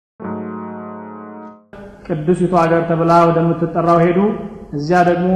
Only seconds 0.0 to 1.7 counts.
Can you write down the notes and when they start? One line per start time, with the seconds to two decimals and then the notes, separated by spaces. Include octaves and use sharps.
0.20 G#2 F#3 A3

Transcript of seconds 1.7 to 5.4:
ቅዱሲቱ ሀገር ተብላ ወደምትጠራው ሄዱ። እዚያ ደግሞ